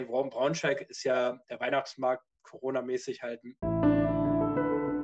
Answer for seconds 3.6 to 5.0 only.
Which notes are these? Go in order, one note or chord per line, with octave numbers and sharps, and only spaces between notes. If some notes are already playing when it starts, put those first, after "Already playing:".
A1 E4
D4
D3
E4
D3 E4
A4
D3 B4
A4
D3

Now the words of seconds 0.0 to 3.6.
in Braun- Braunschweig, ist ja der Weihnachtsmarkt Corona-mäßig halt